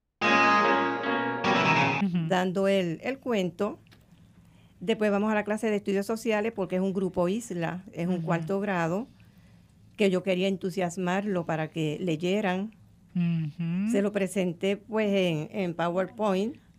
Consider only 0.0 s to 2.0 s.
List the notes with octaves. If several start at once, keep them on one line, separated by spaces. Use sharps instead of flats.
A#2 G#3 A#3 C#4
A#2 A#3 C#4
B2 A#3 C#4
B2 G3 A#3 C#4
E3
D#3
C#3